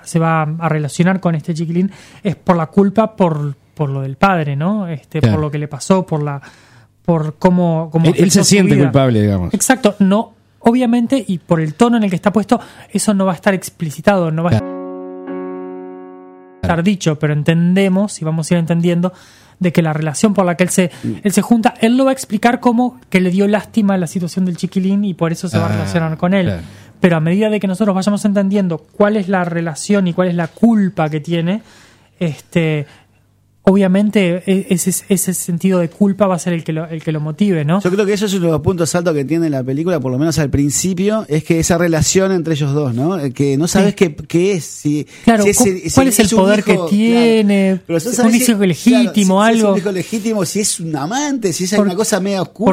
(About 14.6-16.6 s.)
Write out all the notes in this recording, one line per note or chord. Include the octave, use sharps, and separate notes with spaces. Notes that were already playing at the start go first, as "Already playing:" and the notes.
Already playing: F#3 C#4 F#4 C#5
F#3 C#4 F#4 C#5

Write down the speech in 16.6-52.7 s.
a estar dicho, pero entendemos y vamos a ir entendiendo de que la relación por la que él se, él se junta, él lo va a explicar como que le dio lástima la situación del chiquilín y por eso se va a Ah, relacionar con él. claro. Pero a medida de que nosotros vayamos entendiendo cuál es la relación y cuál es la culpa que tiene, este obviamente e- ese, ese sentido de culpa va a ser el que lo, el que lo motive, ¿no? Yo creo que eso es uno de los puntos altos que tiene la película, por lo menos al principio, es que esa relación entre ellos dos, ¿no? Eh, Que no sabes Sí. qué, qué es. Si, Claro, si es ¿cuál es el poder que tiene? claro. Pero no ¿Es sabes un hijo legítimo, claro, si- si algo? es un hijo legítimo, si es un amante, si es Por- una cosa media oscura.